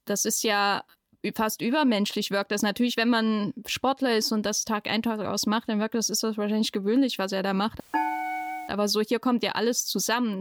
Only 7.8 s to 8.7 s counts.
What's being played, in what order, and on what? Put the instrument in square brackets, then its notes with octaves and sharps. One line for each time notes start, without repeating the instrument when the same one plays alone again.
[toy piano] D#4 A5 [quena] F#5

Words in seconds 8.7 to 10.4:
Aber so hier kommt ja alles zusammen.